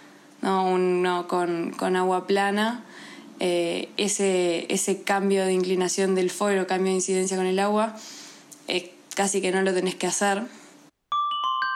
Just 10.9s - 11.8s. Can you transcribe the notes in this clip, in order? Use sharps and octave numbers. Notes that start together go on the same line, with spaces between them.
D6
F#7
C6
G6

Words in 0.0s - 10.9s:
¿No? Uno con, agua plana, eh, ese, ese cambio de inclinación del foil o cambio de incidencia con el agua, eh, casi que no lo tenés que hacer.